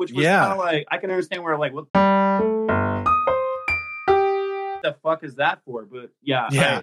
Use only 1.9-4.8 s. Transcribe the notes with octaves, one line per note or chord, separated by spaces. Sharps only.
G3
A3
G1
D#6
C5
D7
G4